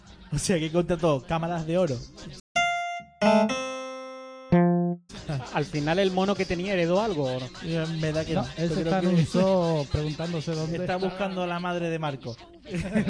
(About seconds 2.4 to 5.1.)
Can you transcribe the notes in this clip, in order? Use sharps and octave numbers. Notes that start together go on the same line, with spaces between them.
F5
G#3 A3
C4
F3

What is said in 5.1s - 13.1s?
al final el mono que tenía heredó algo o no. Que No, no. él se está que preguntándose dónde está buscando a la madre de Marco.